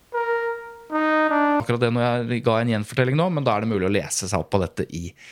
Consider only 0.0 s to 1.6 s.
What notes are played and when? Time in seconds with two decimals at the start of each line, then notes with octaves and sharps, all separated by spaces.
0.14 A#4
0.92 D#4
1.30 D4